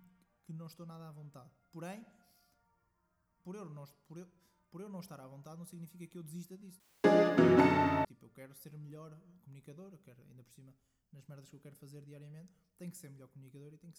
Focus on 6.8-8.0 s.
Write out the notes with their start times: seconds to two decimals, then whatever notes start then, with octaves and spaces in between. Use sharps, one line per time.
7.04 F3 G#3 D4 G#4
7.37 F#2 B2 E3 F#3
7.57 F#2 D3 D#4 D#5 A5 C#7